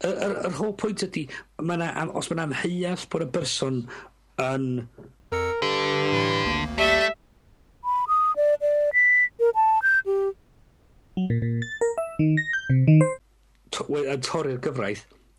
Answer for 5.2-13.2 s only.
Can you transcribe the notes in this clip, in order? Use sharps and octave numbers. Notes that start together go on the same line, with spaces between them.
F2 A#4 E6 C#7
G2 D3 A4
A2 E3 B5
G#1 D2 A#3
G3 A3 E5
B5
D#6
D5
D5
B6
A#4
A5
G6
G4
F#3
A#2
A#2
A6
A#4
E5
D#3
A#6
G6
C3
D#3
C5